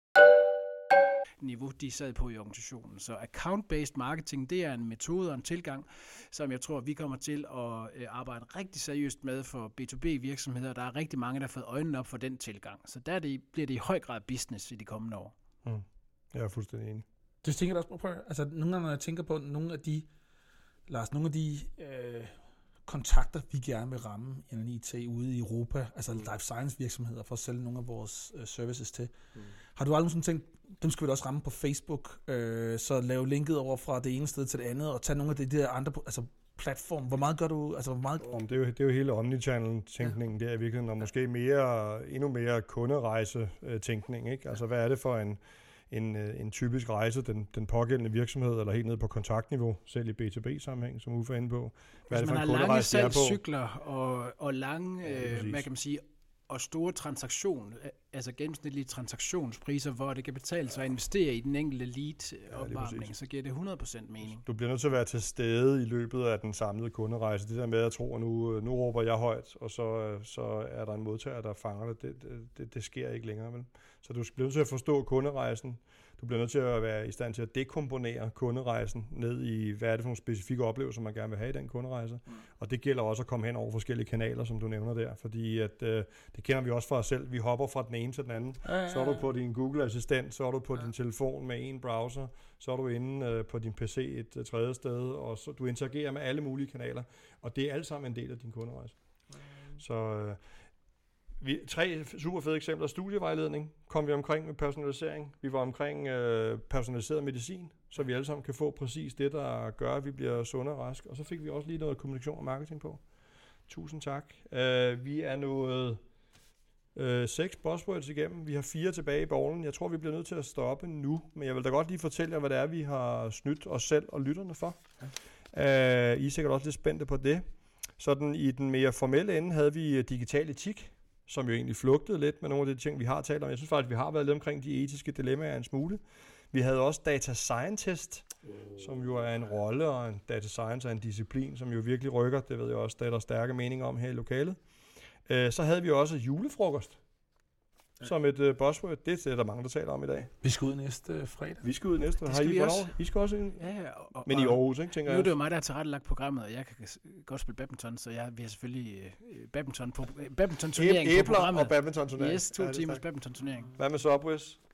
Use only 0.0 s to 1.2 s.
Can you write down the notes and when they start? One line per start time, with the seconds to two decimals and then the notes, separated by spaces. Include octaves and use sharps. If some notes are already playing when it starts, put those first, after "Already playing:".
0.16 B4 D5 G5 F#6
0.90 C#5 G5 G6